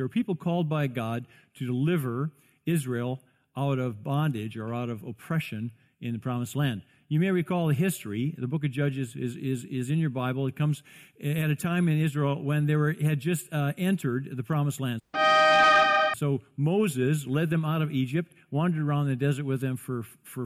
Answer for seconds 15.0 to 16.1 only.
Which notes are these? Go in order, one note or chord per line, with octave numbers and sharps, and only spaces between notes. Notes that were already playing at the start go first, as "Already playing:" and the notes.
D#5 G5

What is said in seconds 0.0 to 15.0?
They were people called by God to deliver Israel out of bondage or out of oppression in the promised land. You may recall the history. The book of Judges is, is, is in your Bible. It comes at a time in Israel when they were, had just uh, entered the promised land.